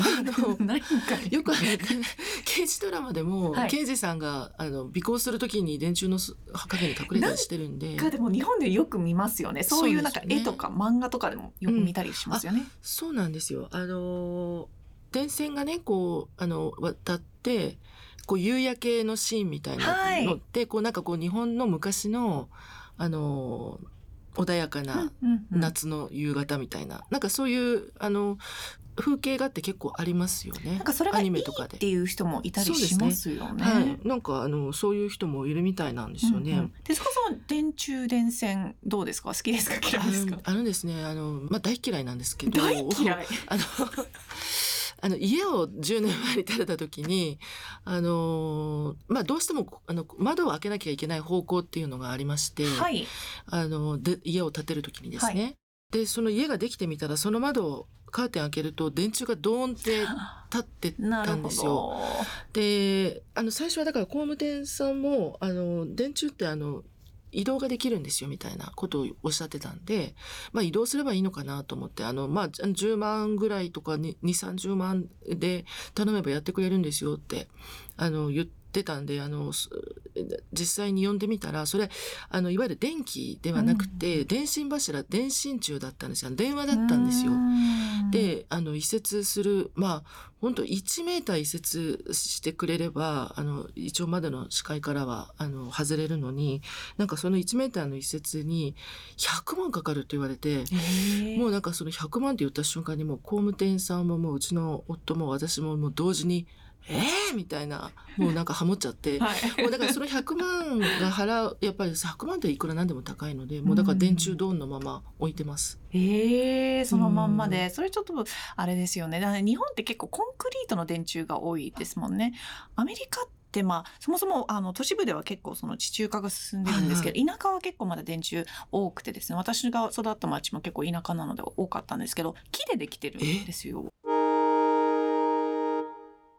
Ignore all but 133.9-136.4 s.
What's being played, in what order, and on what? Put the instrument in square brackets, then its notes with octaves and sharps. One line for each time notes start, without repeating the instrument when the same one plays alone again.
[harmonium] D#4 G#4 A#4